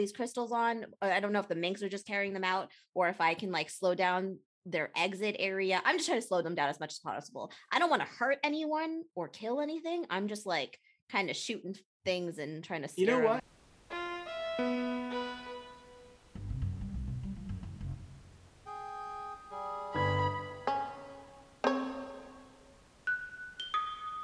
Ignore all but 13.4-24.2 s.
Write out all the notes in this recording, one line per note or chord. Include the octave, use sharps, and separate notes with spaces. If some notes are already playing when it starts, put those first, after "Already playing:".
F4
E5
B3
B4
G1
C3
F#2
G3
B1
B2
G3
F3
F#2
F#1
F1
G#4 G5
G3 G#4
G1 B5 G#6
C#4
C4 C#5
F#6
G7
D#6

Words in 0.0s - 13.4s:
these crystals on. I don't know if the minks are just carrying them out, or if I can like slow down their exit area. I'm just trying to slow them down as much as possible. I don't want to hurt anyone or kill anything. I'm just like kind of shooting things and trying to scare You know 'em what?